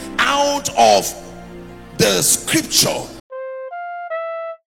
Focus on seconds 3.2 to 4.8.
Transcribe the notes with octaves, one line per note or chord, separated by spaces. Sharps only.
C5
F5
E5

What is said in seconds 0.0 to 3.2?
out of the scripture